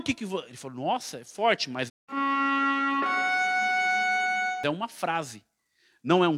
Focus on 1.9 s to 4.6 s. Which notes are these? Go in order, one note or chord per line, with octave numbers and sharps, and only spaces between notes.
C#4
F#5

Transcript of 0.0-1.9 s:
que, que ele falou. Nossa, é forte, mas